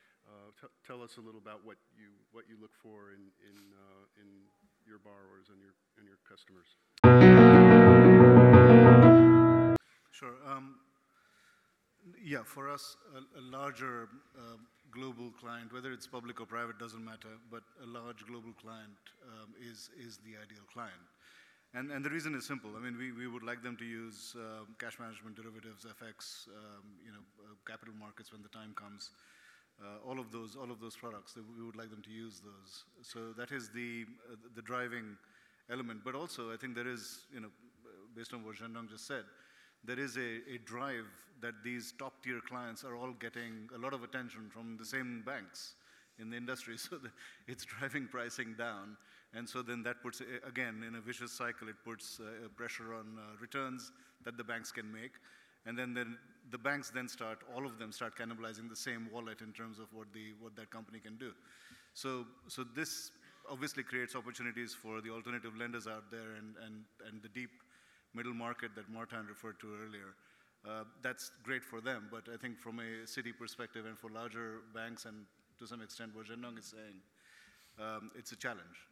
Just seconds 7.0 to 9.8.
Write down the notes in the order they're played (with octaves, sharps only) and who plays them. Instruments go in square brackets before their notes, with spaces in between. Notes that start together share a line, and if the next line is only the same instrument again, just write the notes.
[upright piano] B2
F#3
A#3
F#3
A#3
B2
F#3
B2
B2
B2
A#3
B2
E4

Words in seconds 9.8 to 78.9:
Sure. Um, yeah, for us, a, a larger uh, global client, whether it's public or private, doesn't matter, but a large global client um, is, is the ideal client. And, and the reason is simple. I mean, we, we would like them to use uh, cash management derivatives, FX, um, you know, uh, capital markets when the time comes. Uh, all of those, all of those products, we would like them to use those. So that is the, uh, the driving element. But also, I think there is, you know, based on what Zhendong just said, there is a, a drive that these top tier clients are all getting a lot of attention from the same banks in the industry. So it's driving pricing down. And so then that puts, again, in a vicious cycle, it puts uh, pressure on uh, returns that the banks can make. And then, then the banks then start, all of them start cannibalizing the same wallet in terms of what, the, what that company can do. So, so this obviously creates opportunities for the alternative lenders out there and, and, and the deep middle market that Martin referred to earlier. Uh, that's great for them, but I think from a Citi perspective and for larger banks and to some extent what Zhendong is saying, um, it's a challenge.